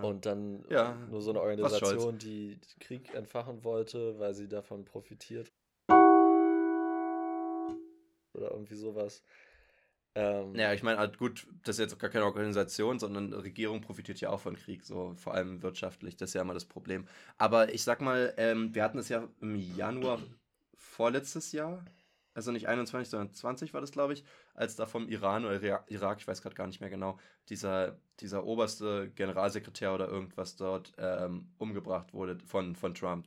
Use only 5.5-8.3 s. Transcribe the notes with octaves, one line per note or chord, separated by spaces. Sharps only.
E4 G4 F#5 C#6